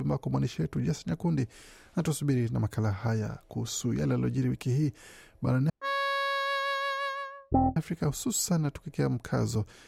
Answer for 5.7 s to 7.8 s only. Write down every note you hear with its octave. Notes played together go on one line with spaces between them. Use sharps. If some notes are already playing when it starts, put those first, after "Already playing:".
C#5
E1 C4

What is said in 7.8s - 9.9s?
afrika hususan tukikia mkazo